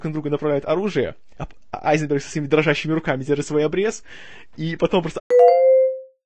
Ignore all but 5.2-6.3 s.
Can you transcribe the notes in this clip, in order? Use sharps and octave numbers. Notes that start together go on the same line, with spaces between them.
B4
F5
C5